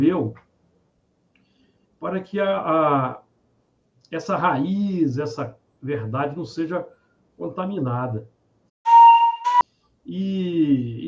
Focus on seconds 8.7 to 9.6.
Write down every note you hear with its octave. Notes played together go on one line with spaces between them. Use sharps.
A#5
B5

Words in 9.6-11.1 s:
E,